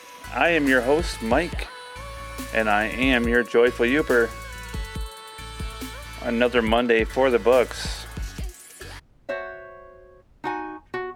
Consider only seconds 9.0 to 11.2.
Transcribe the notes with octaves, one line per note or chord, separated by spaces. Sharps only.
F#4 C5 C#5 E5
D#4 F#4 G#5
F#4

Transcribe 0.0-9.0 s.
I am your host, Mike, and I am your Joyful Yooper. Another Monday for the books.